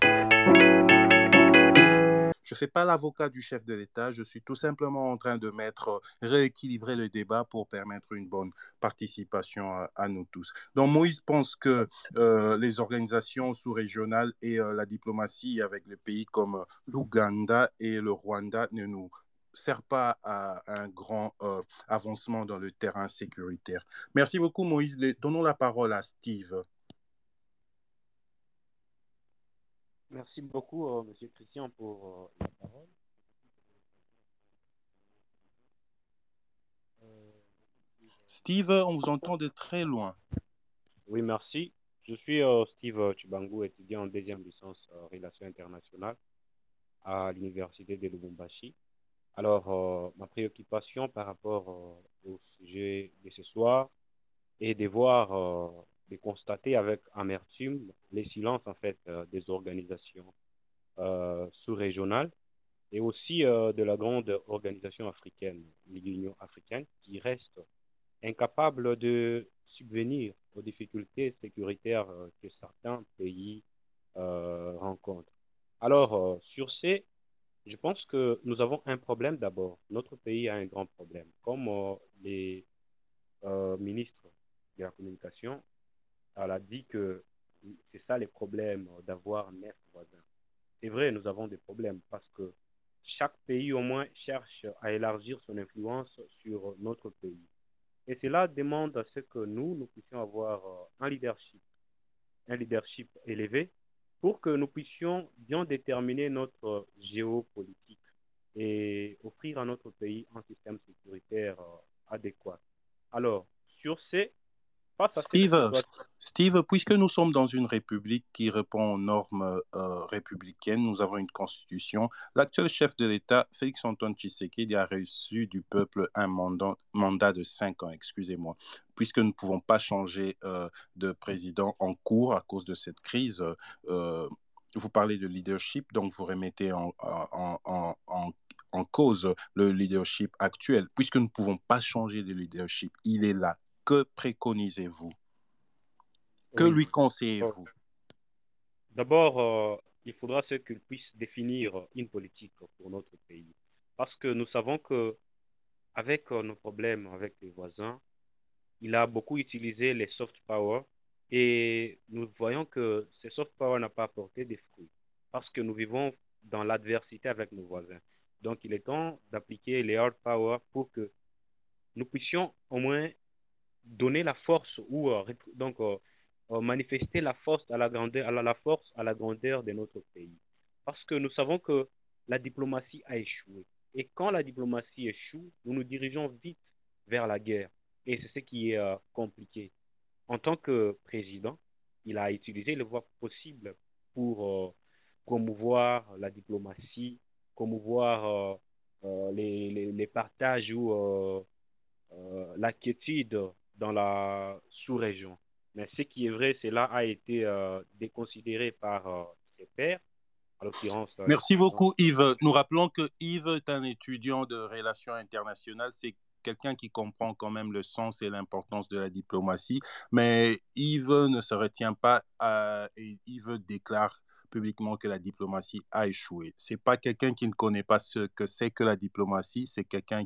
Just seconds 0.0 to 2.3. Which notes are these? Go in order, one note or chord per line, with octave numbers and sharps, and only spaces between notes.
A2 G#4 B4
A4 C#5
F#3 C#4 E4
C#5
G#4 B4
A2 A4 C#5
A4 C#5
F#3 C#4 E4 A4 C#5
G#4 B4
E3 G#4 B4